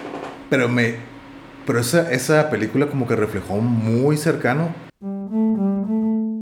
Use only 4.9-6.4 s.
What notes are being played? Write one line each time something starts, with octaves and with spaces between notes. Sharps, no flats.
G3
A3
G3
A3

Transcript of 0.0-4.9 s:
pero me, pero esa, esa película como que reflejó muy cercano